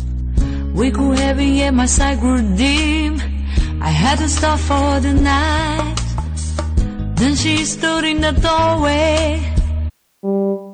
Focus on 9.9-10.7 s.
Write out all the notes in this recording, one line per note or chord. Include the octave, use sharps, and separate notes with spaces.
G3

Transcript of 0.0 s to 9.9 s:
We grew heavy and my sight grew dim. I had to stop for the night. Then she stood in the doorway